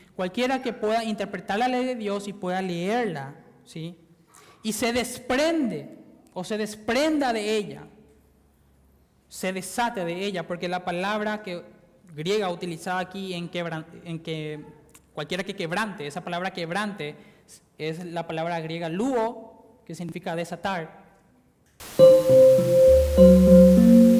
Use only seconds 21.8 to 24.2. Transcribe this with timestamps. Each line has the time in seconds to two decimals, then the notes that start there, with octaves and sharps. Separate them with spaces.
21.99 D#3 C5
22.29 C3
22.58 F3
22.87 D2
23.18 F#3 C5
23.47 F#3
23.77 A#3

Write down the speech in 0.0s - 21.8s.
Cualquiera que pueda interpretar la ley de Dios y pueda leerla, ¿sí? Y se desprende o se desprenda de ella, se desate de ella, porque la palabra que griega utilizada aquí en, en que cualquiera que quebrante, esa palabra quebrante es la palabra griega luo, que significa desatar.